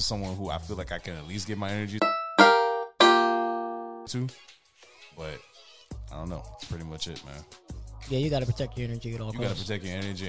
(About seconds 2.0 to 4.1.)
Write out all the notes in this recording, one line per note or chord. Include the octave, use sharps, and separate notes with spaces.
E5
G4 A#4 F5
A#3 F4 G4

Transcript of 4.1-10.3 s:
to. But I don't know. That's pretty much it, man. Yeah, you got to protect your energy at all You gotta protect your energy.